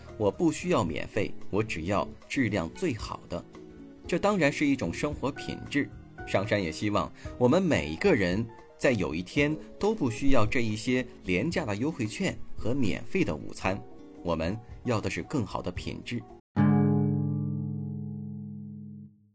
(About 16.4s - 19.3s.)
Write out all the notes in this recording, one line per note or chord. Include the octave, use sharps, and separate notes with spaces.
G#2 D3 G#3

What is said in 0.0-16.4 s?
：“我不需要免费，我只要质量最好的。”这当然是一种生活品质。上山也希望我们每一个人在有一天都不需要这一些廉价的优惠券和免费的午餐。我们要的是更好的品质。